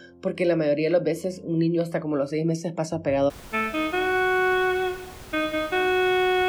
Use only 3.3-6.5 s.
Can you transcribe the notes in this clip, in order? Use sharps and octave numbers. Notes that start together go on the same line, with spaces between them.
A3
D#4
F#4
D#4
D#4
F#4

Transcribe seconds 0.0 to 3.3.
porque la mayoría de las veces un niño hasta como los seis meses pasa pegado